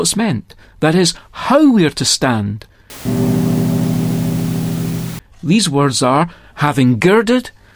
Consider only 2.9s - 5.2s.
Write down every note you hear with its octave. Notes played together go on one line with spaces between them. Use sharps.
A1 B2 G3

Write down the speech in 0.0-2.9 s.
what's meant. That is, how we are to stand.